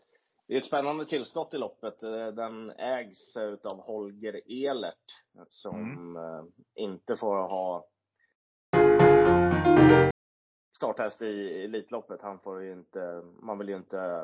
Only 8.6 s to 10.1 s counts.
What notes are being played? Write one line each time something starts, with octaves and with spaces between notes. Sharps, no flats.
G1 F4 G#4
G1 F4 G#4
F2 F4
D#3 D#4
F4
F1 D#4 G4
G4 A#4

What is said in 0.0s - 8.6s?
det är ett spännande tillskott i loppet. Eh, den ägs utav Holger Elert, som mm. uh, inte får ha